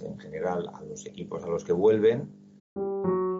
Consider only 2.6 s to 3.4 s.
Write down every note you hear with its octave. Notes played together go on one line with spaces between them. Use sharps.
G3
F#3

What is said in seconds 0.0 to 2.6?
en general a los equipos a los que vuelven,